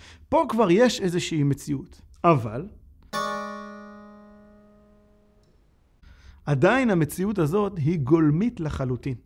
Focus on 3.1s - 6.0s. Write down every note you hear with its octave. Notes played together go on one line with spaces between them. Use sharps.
G#3 D5 C#6 D6